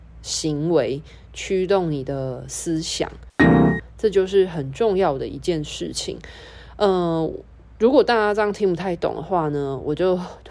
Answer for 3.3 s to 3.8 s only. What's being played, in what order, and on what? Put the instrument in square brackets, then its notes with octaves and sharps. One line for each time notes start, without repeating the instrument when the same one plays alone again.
[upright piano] D2 C3 E3 G3 A#3 A#6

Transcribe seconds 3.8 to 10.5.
这就是很重要的一件事情。呃，如果大家这样听不太懂的话呢，我就。